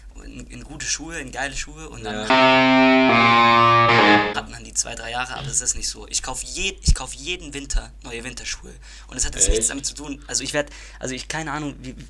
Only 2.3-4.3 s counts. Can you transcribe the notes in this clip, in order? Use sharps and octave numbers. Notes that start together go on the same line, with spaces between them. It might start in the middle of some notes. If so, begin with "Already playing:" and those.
Already playing: C3
A#2
A#2
G#2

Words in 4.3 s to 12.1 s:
hat man die zwei, drei Jahre, aber es ist nicht so. Ich kaufe je, kauf jeden Winter neue Winterschuhe und es hat jetzt Echt? nichts damit zu tun. Also ich werde, also ich keine Ahnung, wie,